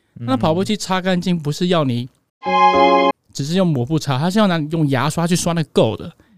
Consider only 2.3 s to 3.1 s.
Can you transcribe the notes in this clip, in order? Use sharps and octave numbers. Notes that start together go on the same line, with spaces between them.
F#3 G#5 C6
C#4 F4 G#4